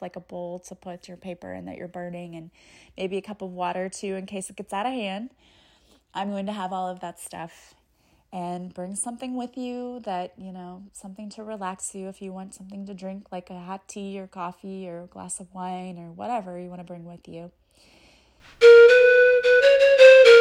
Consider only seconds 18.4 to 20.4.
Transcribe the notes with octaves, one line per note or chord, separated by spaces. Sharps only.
A#4
B4
B4
C#5
C#5
C5
A#4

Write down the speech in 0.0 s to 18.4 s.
like a bowl to put your paper in that you're burning and maybe a cup of water too in case it gets out of hand. I'm going to have all of that stuff and bring something with you that, you know, something to relax you if you want something to drink, like a hot tea or coffee or a glass of wine or whatever you want to bring with you.